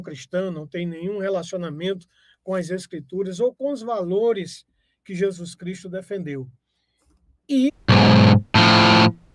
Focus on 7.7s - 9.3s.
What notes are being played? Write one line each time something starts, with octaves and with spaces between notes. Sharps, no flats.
B1 G#2
A2 F3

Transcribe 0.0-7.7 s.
cristã, não tem nenhum relacionamento com as Escrituras ou com os valores que Jesus Cristo defendeu. E